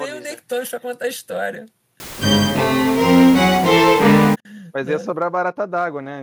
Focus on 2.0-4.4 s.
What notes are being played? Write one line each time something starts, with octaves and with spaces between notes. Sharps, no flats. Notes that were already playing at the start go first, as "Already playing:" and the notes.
G1 G#2 C#3 G6
C3 A3
F2 C4 A#4
E2 F#3 C#4 F#5
E3 A4 A#4 C5
D3 G3 G#3 A#3 B3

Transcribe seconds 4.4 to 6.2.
Mas ia é. sobrar barata d'água, né?